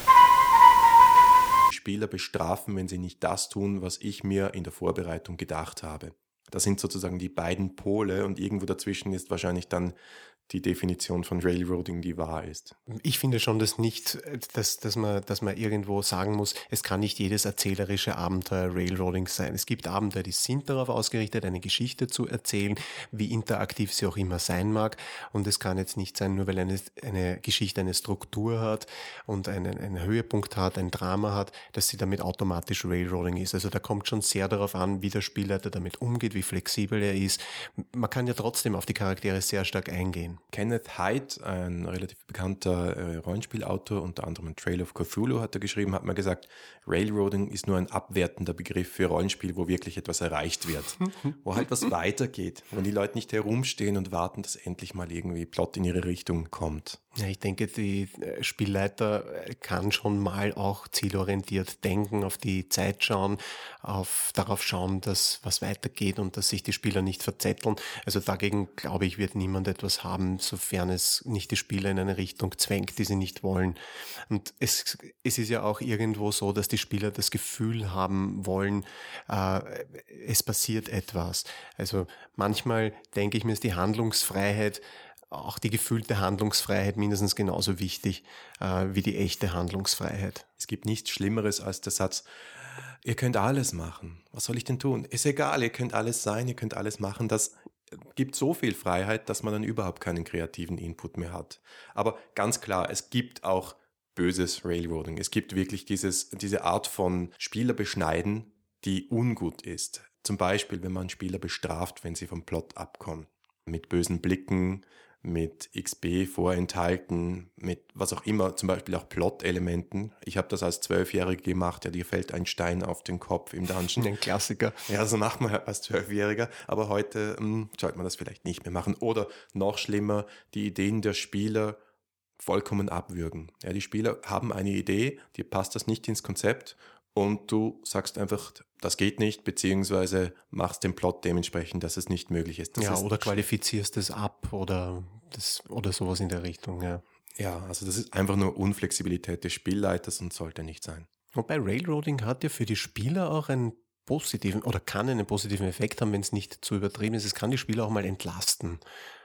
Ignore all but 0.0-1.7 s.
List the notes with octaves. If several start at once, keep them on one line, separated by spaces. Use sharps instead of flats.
C6
B5
C6
A#5
B5
A#5
B5
B5
B5
C6